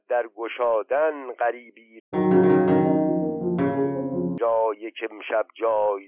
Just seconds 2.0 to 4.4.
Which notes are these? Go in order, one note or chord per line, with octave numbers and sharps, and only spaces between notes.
D#3 F#3
C#3 F#4
D#3
C#3 F#3
D#3 C#4
D#4
F3
A#3
F3
C#3 G#4
G#4
C4
F3